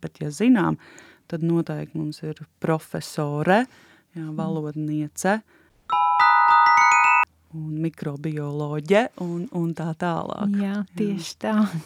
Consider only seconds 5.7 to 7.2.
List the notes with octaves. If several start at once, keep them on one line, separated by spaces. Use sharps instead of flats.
G#5 B5 E6
A#5 D#6 F#6 B6
A#5 D#6 F#6
B6
B5 F#6 C#7
D#7
B5 E7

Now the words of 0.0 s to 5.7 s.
Bet, ja zinām, tad noteikti mums ir profesore, jā, valodniece